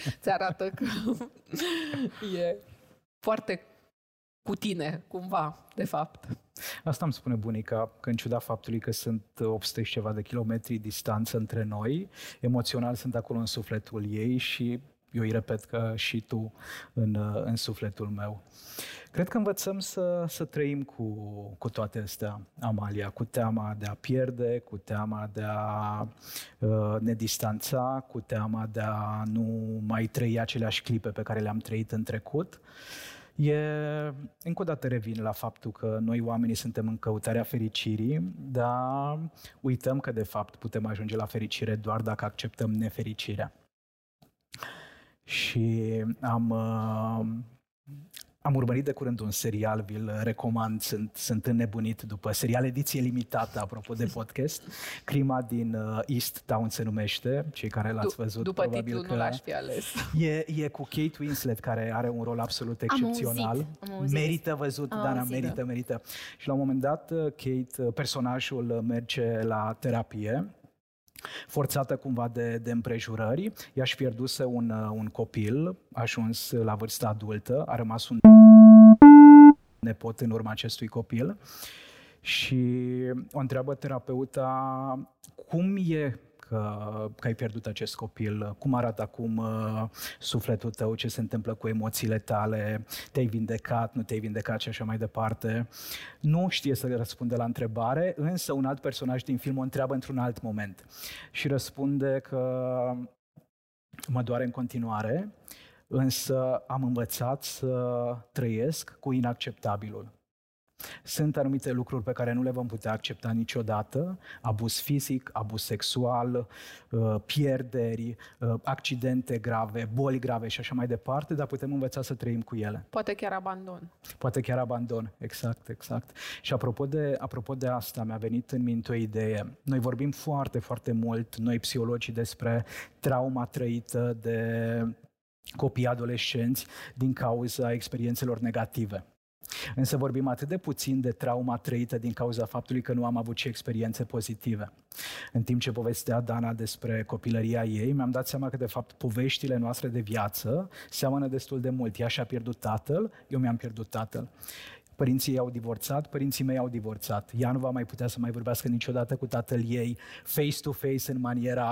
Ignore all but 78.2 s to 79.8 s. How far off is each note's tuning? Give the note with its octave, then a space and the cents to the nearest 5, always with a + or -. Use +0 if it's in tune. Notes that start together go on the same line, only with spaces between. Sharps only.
A3 +0
D4 -5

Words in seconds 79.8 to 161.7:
nepot în urma acestui copil și o întreabă terapeuta cum e că, că ai pierdut acest copil, cum arată acum uh, sufletul tău, ce se întâmplă cu emoțiile tale, te-ai vindecat, nu te-ai vindecat și așa mai departe. Nu știe să răspunde la întrebare, însă un alt personaj din film o întreabă într-un alt moment și răspunde că mă doare în continuare, însă am învățat să trăiesc cu inacceptabilul. Sunt anumite lucruri pe care nu le vom putea accepta niciodată, abuz fizic, abuz sexual, uh, pierderi, uh, accidente grave, boli grave și așa mai departe, dar putem învăța să trăim cu ele. Poate chiar abandon. Poate chiar abandon, exact, exact. Și apropo de, apropo de asta, mi-a venit în minte o idee. Noi vorbim foarte, foarte mult, noi psihologii, despre trauma trăită de copii adolescenți din cauza experiențelor negative. Însă vorbim atât de puțin de trauma trăită din cauza faptului că nu am avut și experiențe pozitive. În timp ce povestea Dana despre copilăria ei, mi-am dat seama că, de fapt, poveștile noastre de viață seamănă destul de mult. Ea și-a pierdut tatăl, eu mi-am pierdut tatăl. Părinții ei au divorțat, părinții mei au divorțat. Ea nu va mai putea să mai vorbească niciodată cu tatăl ei face-to-face în maniera